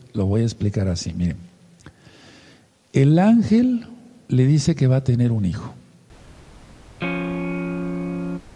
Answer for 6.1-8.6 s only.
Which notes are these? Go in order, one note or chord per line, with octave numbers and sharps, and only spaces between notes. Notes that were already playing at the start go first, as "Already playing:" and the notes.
F3 C#4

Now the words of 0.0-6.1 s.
lo voy a explicar así. Miren, el ángel le dice que va a tener un hijo.